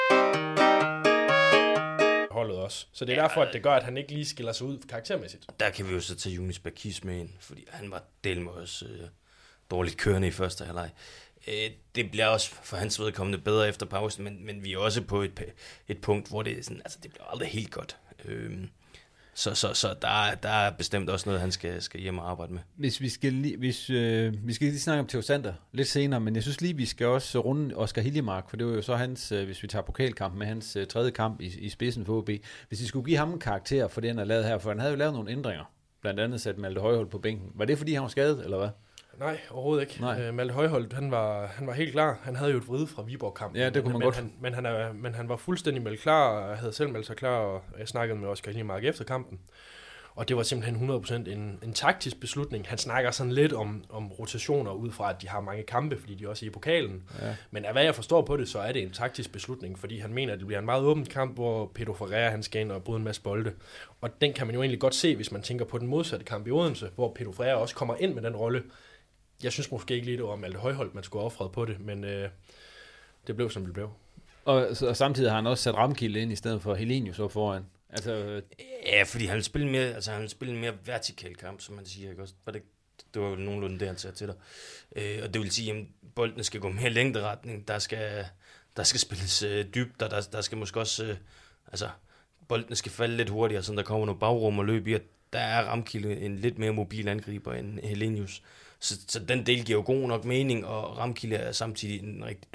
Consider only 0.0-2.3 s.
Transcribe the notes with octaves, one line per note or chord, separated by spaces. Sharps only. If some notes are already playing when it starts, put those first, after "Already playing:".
Already playing: C5
G3 C4 D#4 G4
D#3
G3 C4 D#4 G4
D#3
A#3 D#4 G#4 D#5
D#3 C#5
A#3 D#4 G#4 D#5
D#3
A#3 D#4 G#4 D#5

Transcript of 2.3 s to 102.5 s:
holdet også. Så det er ja, derfor, at det gør, at han ikke lige skiller sig ud karaktermæssigt. Der kan vi jo så tage Junis Bakis med ind, fordi han var del med os øh, dårligt kørende i første halvleg. Øh, det bliver også for hans vedkommende bedre efter pausen, men, men vi er også på et, et punkt, hvor det, er sådan, altså, det bliver aldrig helt godt. Øh, så, så, så der, der er bestemt også noget, han skal, skal hjem og arbejde med. Hvis vi skal lige, hvis, øh, vi skal lige snakke om Theo Sander lidt senere, men jeg synes lige, vi skal også runde Oscar Hiljemark, for det var jo så hans, øh, hvis vi tager pokalkampen med hans øh, tredje kamp i, i spidsen for OB. Hvis vi skulle give ham en karakter for det, han har lavet her, for han havde jo lavet nogle ændringer, blandt andet sat Malte Højhold på bænken. Var det, fordi han var skadet, eller hvad? Nej, overhovedet ikke. Nej. Øh, Malte Højholdt, han var, han var helt klar. Han havde jo et vride fra Viborg-kampen. Ja, det kunne man men, godt. Han, men, han er, men han var fuldstændig meldt klar, og havde selv meldt sig klar, og jeg snakkede med Oscar Hiljemark efter kampen. Og det var simpelthen 100% en, en taktisk beslutning. Han snakker sådan lidt om, om rotationer ud fra, at de har mange kampe, fordi de også er i pokalen. Ja. Men af hvad jeg forstår på det, så er det en taktisk beslutning, fordi han mener, at det bliver en meget åben kamp, hvor Pedro Ferreira han skal ind og bryde en masse bolde. Og den kan man jo egentlig godt se, hvis man tænker på den modsatte kamp i Odense, hvor Pedro Ferreira også kommer ind med den rolle. Jeg synes måske ikke lige, det var Malte Højholdt, man skulle offre på det, men øh, det blev, som det blev. Og, og samtidig har han også sat Ramkilde ind i stedet for Helenius op foran. Altså, ja, fordi han vil spille mere, altså han vil spille en mere vertikal kamp, som man siger, ikke også? Var det, det var jo nogenlunde det, han sagde til dig. Øh, og det vil sige, at bolden skal gå mere længderetning, der skal, der skal spilles øh, dybt, og der, der skal måske også, øh, altså, bolden skal falde lidt hurtigere, så der kommer noget bagrum og løb i, at der er Ramkilde en lidt mere mobil angriber end Helenius. Så, så den del giver jo god nok mening, og Ramkilde er samtidig en rigtig